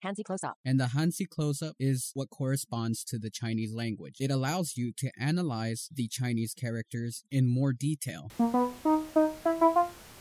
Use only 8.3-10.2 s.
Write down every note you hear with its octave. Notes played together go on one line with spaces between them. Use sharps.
A#3
B3
D#4
D#4
E4
E4
F4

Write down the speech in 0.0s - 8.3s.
Hanzi close up. And the Hanzi close-up is what corresponds to the Chinese language. It allows you to analyze the Chinese characters in more detail.